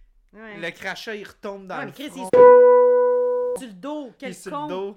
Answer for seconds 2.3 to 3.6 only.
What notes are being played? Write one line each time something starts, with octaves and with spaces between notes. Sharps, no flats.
B4